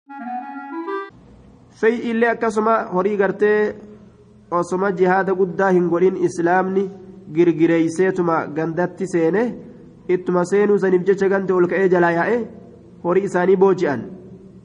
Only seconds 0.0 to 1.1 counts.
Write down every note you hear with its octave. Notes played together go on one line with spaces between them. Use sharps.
C#4
A#3
B3
C#4
C#4
E4
E4
G4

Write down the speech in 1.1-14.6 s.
Fay'i illee akkasuma horii gartee osoma jihaada guddaa hin godhin islaamni girgireeyseetuma gandatti seene ittuma seenuu saniif jecha ganda ol ka'ee jalaa yaa'e horii isaanii booji'an.